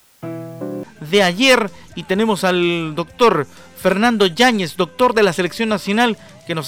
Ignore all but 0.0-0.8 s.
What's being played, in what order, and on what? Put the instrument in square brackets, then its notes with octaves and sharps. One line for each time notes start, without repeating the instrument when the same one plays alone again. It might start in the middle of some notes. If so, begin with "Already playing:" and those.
[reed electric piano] B2 [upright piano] E3 E4
[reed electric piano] G3 D4 F#4 C5